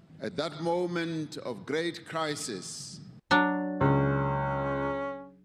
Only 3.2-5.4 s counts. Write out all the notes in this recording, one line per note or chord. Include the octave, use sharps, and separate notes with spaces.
F#3 D4
C#2 C#4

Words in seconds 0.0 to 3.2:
At that moment of great crisis,